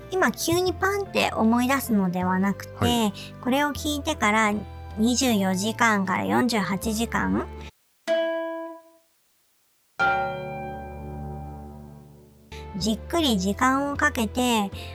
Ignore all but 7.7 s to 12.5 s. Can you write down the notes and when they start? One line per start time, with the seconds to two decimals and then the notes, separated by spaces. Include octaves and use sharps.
8.08 E4
10.00 D2 B2 F#3 A#4 G5 F6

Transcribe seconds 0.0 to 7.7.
今急にパンって思い出すのではなくて、はこれを聞いてから 24時間から48時間、